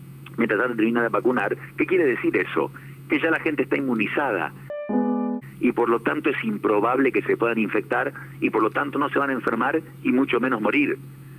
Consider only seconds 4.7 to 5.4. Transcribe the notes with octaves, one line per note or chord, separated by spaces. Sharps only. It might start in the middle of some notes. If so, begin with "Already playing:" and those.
Already playing: D5
G#3 B3